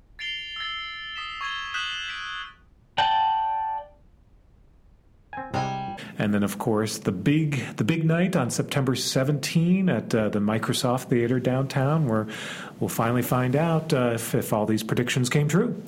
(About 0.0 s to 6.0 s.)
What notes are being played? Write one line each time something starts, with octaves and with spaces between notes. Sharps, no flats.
A6 C7 D7 F7 G7
E6 A6
D#6 B6 E7
C#6 G#6 D#7 G7
D#6 F#6 G6 B6 E7 F#7
B6 D7 E7
D5 F#5 G5 A5 G6
C4 G#5
C2 C3 G3 G#3 G#5